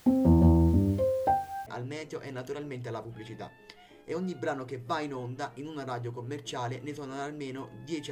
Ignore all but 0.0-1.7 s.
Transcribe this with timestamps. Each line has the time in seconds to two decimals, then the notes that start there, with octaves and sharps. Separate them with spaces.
0.06 C4
0.25 E2
0.42 E2
0.73 G2
0.98 C5
1.27 G5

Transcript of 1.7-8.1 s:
al meteo e naturalmente alla pubblicità. E ogni brano che va in onda in una radio commerciale ne suonano almeno 10